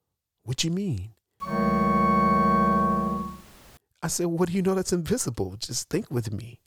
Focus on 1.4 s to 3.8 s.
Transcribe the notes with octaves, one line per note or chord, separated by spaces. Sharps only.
C#2 D#3 F#3 A3 C#6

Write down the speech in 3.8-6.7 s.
I said, what do you know that's invisible? Just think with me.